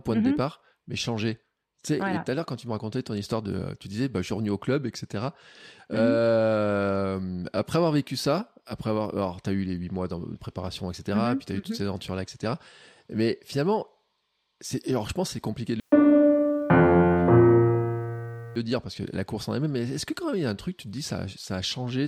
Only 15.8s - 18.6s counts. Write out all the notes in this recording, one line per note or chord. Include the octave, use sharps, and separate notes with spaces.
D4
F2
A#2